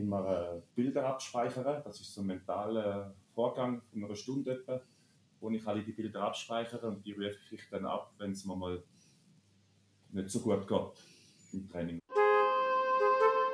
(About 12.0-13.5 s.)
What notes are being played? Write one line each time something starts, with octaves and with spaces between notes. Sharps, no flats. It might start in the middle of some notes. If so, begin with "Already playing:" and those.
G#4 C5
G#4
A4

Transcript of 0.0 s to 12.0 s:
immer äh, Bilder abspeichern. Das ist so ein mentaler Vorgang von einer Stunde etwa, wo ich alle die Bilder abspeichere und die rufe ich dann ab, wenn es mir mal nicht so gut geht im Training